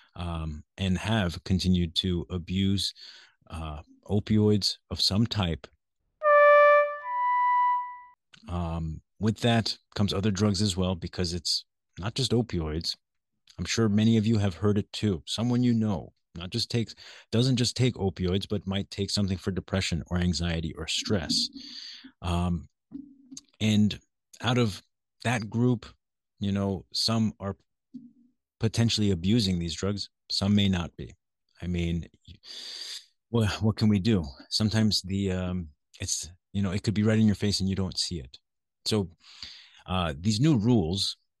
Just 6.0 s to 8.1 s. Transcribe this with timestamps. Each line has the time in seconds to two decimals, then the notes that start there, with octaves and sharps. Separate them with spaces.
6.24 D5
7.04 B5